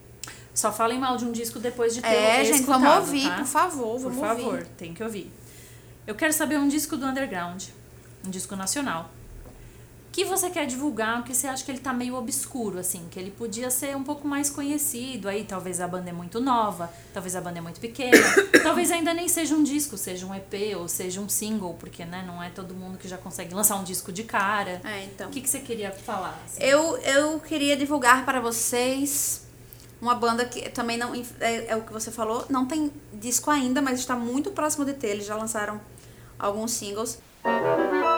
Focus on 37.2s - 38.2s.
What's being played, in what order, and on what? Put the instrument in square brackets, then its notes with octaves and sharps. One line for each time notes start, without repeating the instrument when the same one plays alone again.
[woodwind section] F#2 C3 F#3 A#3 A#5
E2 C3
B2 F#3 G3 C4 E4
F#3 D4
A#2 E4 B5 E6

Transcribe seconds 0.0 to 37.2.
Só falem mal de um disco depois de ter É, gente, escutado, vamos ouvir, tá? por favor, Por vamos favor, ouvir. tem que ouvir. Eu quero saber um disco do underground, um disco nacional. Que você quer divulgar, que você acha que ele tá meio obscuro, assim, que ele podia ser um pouco mais conhecido. Aí talvez a banda é muito nova, talvez a banda é muito pequena, talvez ainda nem seja um disco, seja um EP ou seja um single, porque né, não é todo mundo que já consegue lançar um disco de cara. É, então. O que, que você queria falar? assim? Eu, eu queria divulgar para vocês uma banda que também não. É, é o que você falou, não tem disco ainda, mas está muito próximo de ter. Eles já lançaram alguns singles.